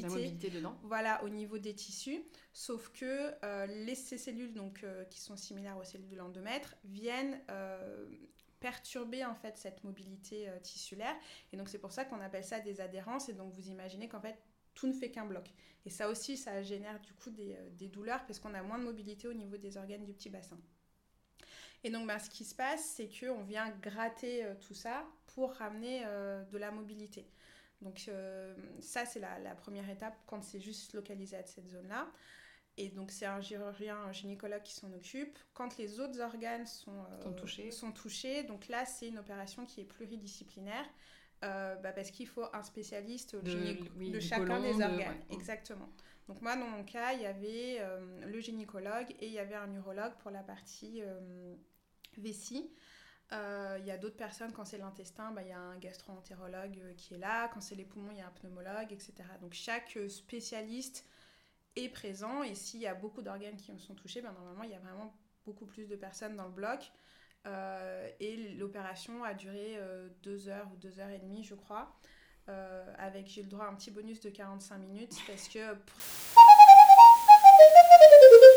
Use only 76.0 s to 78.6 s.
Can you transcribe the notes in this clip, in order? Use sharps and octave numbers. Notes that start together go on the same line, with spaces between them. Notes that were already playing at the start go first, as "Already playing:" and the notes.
A#5
G#5
G#5
G5
G#5
G5
A#5
G#5
G5
D#5
F5
F5
D#5
D5
C5
A#4
C5